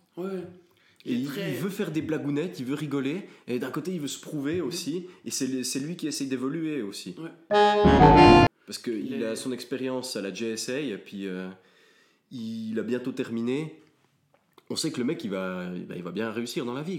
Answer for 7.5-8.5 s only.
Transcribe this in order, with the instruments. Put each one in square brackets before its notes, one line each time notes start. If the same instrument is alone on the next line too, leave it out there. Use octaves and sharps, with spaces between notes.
[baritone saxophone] G#3 [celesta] D#5
[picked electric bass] D1 D2 F#3 [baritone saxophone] C#3
[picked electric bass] G#1 D#3 [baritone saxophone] F#2 [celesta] F#5 A5
[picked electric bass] D3 [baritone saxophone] F4
[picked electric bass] F#1 A#2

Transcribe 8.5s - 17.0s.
Parce qu'il Il a son expérience à la JSA, et puis euh, il a bientôt terminé. On sait que le mec il va, va, il va bien réussir dans la vie,